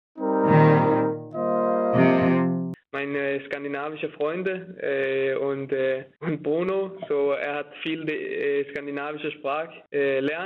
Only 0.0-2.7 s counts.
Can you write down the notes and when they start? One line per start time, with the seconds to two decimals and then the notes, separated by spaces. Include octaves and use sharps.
0.18 G3 C4 D#4 A#4
0.47 A#2 D#3
1.35 G3 A#3 F4 C5 D#5
1.94 C3 F3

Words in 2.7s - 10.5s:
meine skandinavische Freunde äh, und, äh, und Bruno. So, er hat viel äh, skandinavische Sprache äh.